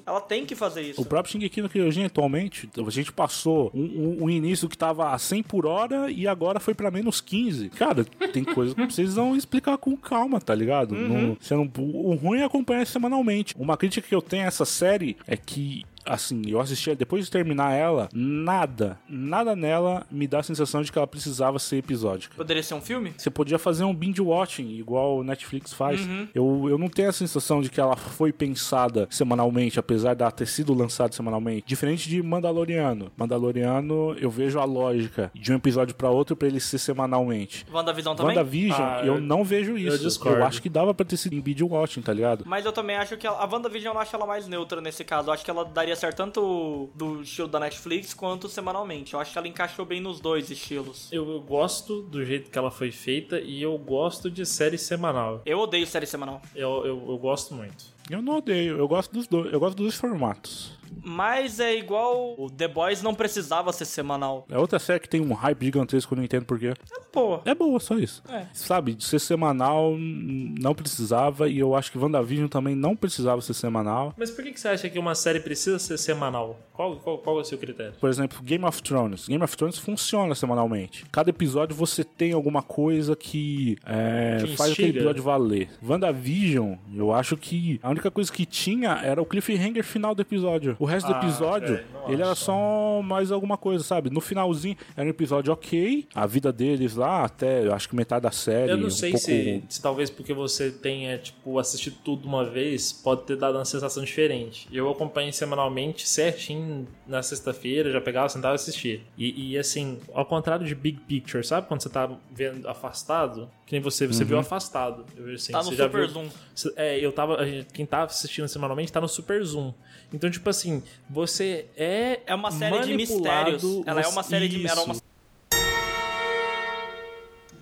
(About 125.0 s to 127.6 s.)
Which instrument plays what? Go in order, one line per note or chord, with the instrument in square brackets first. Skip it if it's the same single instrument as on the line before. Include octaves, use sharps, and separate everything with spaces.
[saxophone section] F#3 A3 A#4 [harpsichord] A#5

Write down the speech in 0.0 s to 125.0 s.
Ela tem que fazer isso. O próprio Shingeki no Kyojin atualmente, a gente passou um, um- um início que tava a 100 por hora e agora foi pra menos 15. Cara, tem coisas que precisam explicar com calma, tá ligado? Não- você não- o ruim é acompanhar semanalmente. Uma crítica que eu tenho a essa série é que assim, eu assisti depois de terminar ela, nada, nada nela me dá a sensação de que ela precisava ser episódica. Poderia ser um filme? Você podia fazer um binge watching, igual o Netflix faz. Eu, eu não tenho a sensação de que ela foi pensada semanalmente, apesar de ela ter sido lançada semanalmente. Diferente de Mandaloriano. Mandaloriano, eu vejo a lógica de um episódio pra outro pra ele ser semanalmente. WandaVision também? WandaVision, Ah, eu eu- não vejo isso. discordo. Eu acho que dava pra ter sido em binge watching, tá ligado? Mas eu também acho que ela, a WandaVision eu não acho ela mais neutra nesse caso. Eu acho que ela daria certo tanto do estilo da Netflix quanto semanalmente. Eu acho que ela encaixou bem nos dois estilos. Eu, eu gosto do jeito que ela foi feita e eu gosto de série semanal. Eu odeio série semanal. Eu, eu, eu gosto muito. Eu não odeio, eu gosto dos dois, eu gosto dos dois formatos. Mas é igual o The Boys não precisava ser semanal. É outra série que tem um hype gigantesco, eu não entendo porquê. Pô, É boa, só isso. É. Sabe, de ser semanal não precisava, e eu acho que WandaVision também não precisava ser semanal. Mas por que, que você acha que uma série precisa ser semanal? Qual, qual, qual é o seu critério? Por exemplo, Game of Thrones. Game of Thrones funciona semanalmente. Cada episódio você tem alguma coisa que é, faz aquele episódio valer. WandaVision, eu acho que a única coisa que tinha era o cliffhanger final do episódio. O resto do Ah, episódio, não ele era só mais alguma coisa, sabe? No finalzinho, era um episódio ok. A vida deles lá, até eu acho que metade da série. Eu não um sei pouco... se, se talvez porque você tenha, tipo, assistido tudo uma vez, pode ter dado uma sensação diferente. Eu acompanhei semanalmente, certinho, na sexta-feira, já pegava, sentava e assistia. E, e, assim, ao contrário de Big Picture, sabe quando você tá vendo afastado? Que nem você, você viu afastado. Eu vejo assim, Tá no você já super viu- zoom. É, eu tava. a gente- Quem tava assistindo semanalmente tá no Super Zoom. Então, tipo assim, você é. É uma série de mistérios. Ela é uma série de, ela é uma Isso.